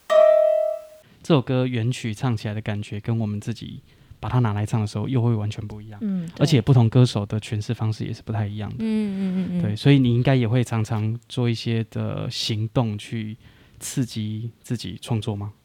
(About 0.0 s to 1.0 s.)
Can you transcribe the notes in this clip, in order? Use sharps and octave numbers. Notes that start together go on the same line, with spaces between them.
D#5 E5 D6